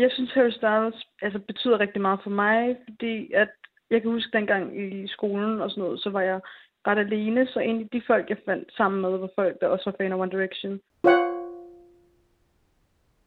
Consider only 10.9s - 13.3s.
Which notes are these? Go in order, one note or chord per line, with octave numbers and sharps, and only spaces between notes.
F4 C#5 F#5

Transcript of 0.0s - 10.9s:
jeg synes, Harry Styles altså, betyder rigtig meget for mig, fordi at jeg kan huske dengang i skolen og sådan noget, så var jeg ret alene, så egentlig de folk, jeg fandt sammen med, var folk, der også var fan af One Direction.